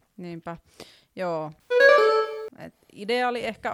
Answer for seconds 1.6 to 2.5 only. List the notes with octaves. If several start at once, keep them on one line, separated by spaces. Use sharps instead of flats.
B4
C#5
D5
A4